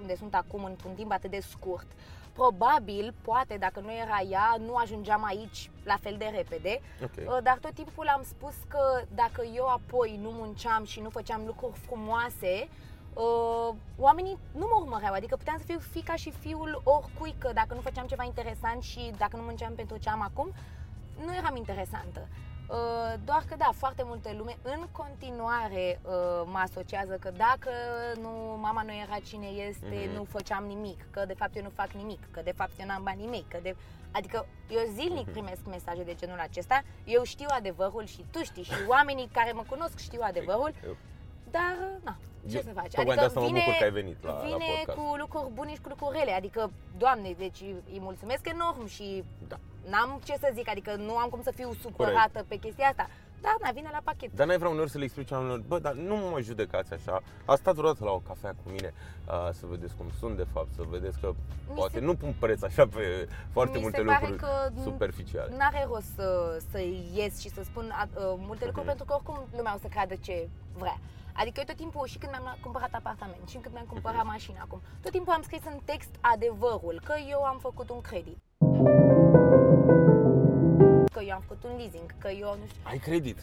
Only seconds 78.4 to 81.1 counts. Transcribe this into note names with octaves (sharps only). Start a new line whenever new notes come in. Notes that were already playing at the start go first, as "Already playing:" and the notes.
F#1
C3
D5
F#1
C5
E2
F#1 B4
C3 C5
F#1 C5
E2 B4
F#1 A4
C3
F#1
E2
F#1 G4